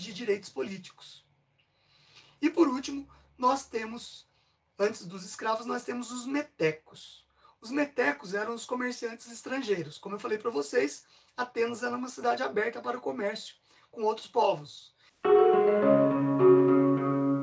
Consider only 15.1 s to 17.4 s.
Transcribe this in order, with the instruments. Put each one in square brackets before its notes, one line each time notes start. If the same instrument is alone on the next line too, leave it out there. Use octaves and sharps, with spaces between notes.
[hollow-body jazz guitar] F#4 [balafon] G#4
[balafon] A4
[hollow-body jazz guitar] G#3
[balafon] D#5
[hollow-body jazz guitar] C#3 [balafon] C#5
[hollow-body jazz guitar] C#3
[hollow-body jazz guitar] C#3 [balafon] F#4
[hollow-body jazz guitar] C#3
C#3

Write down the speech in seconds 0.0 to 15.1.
de direitos políticos. E por último, nós temos, antes dos escravos, nós temos os metecos. Os metecos eram os comerciantes estrangeiros. Como eu falei para vocês, Atenas era uma cidade aberta para o comércio com outros povos.